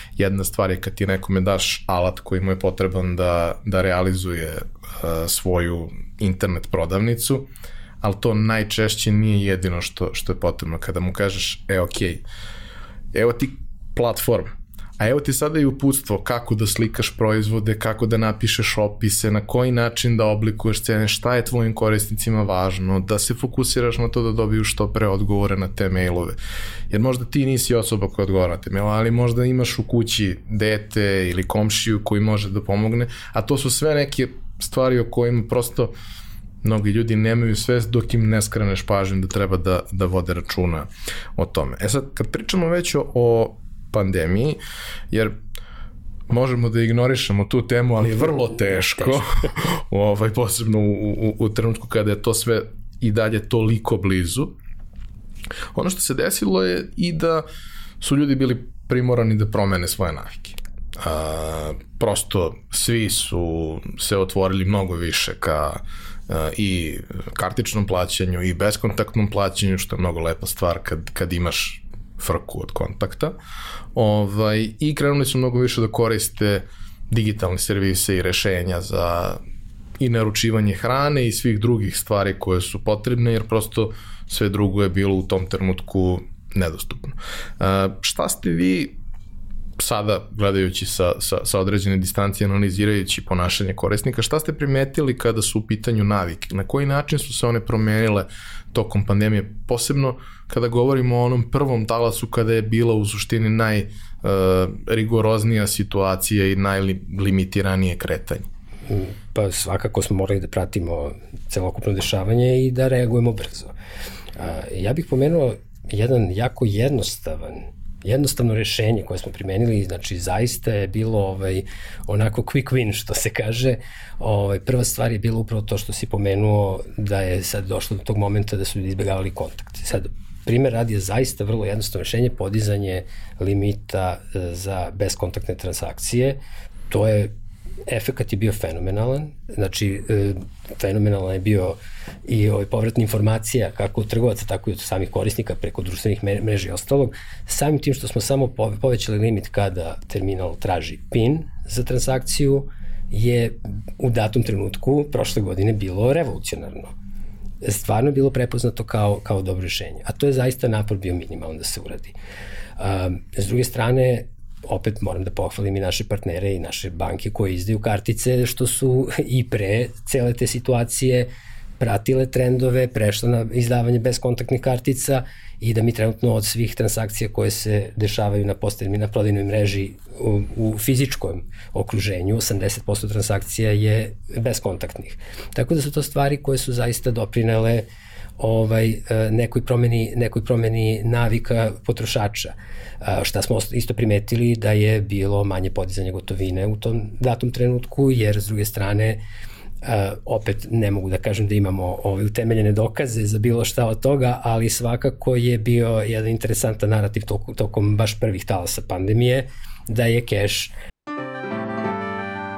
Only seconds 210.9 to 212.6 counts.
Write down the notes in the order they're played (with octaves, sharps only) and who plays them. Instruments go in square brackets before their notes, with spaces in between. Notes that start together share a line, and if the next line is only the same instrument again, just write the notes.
[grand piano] D4
[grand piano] C3 C4 [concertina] D5
[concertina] G5
[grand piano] G3
[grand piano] A2 A3 [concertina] G4
[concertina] G4
[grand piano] A3
[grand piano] G2 G3 [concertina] A4
[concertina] D5
G5
D4